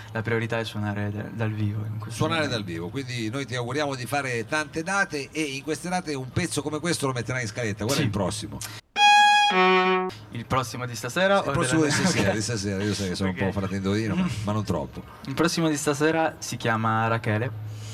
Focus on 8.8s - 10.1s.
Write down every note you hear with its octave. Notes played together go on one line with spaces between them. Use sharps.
G#5
F#3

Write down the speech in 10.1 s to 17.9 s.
Il prossimo di stasera? Il prossimo di della- stasera, Ok. di stasera, io sai che sono Ok. un po' fratendolino, ma, ma non troppo. Il prossimo di stasera si chiama Rachele